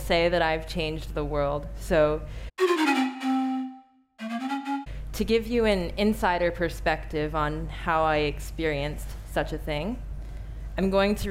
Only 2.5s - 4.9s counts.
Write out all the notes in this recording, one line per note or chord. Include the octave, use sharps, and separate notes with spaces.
F#4
F4
D#4
C#4
C4
C4
A3
A#3
C4
C#4
C#4